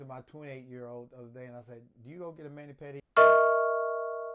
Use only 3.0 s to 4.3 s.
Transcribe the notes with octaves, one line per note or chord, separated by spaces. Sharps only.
A#4 D#5 E5 C#6 F6